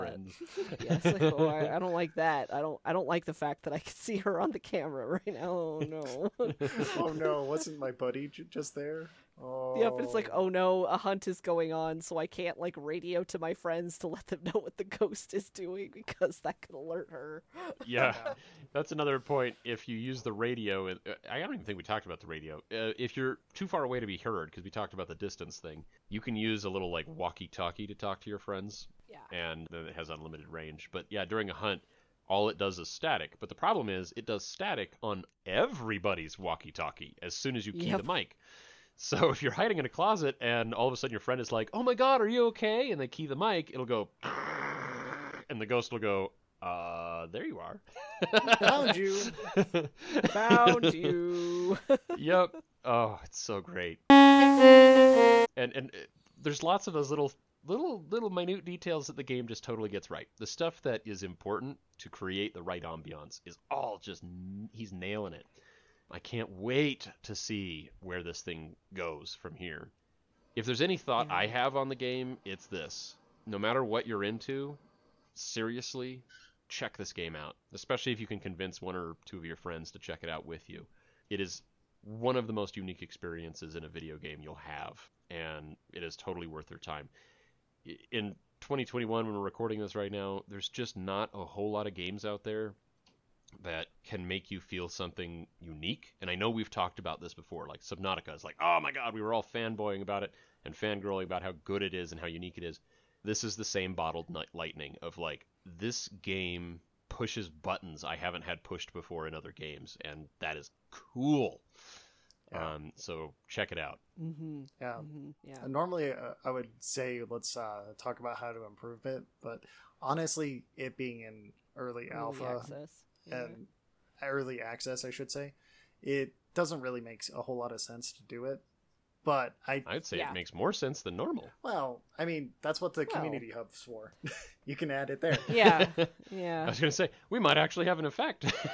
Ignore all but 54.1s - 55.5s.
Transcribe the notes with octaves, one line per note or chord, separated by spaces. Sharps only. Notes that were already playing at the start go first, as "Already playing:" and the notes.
Already playing: C#4
C4
A#3